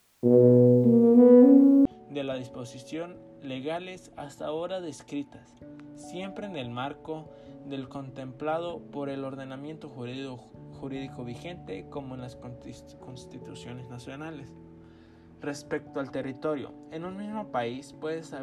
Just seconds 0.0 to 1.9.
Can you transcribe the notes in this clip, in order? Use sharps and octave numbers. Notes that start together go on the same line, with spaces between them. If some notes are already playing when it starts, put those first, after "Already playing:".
B2
A#3
B3
C#4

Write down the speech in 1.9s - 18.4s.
de la disposición legales hasta ahora descritas, siempre en el marco del contemplado por el ordenamiento jurídico, jurídico vigente como en las constituciones nacionales. Respecto al territorio, en un mismo país puede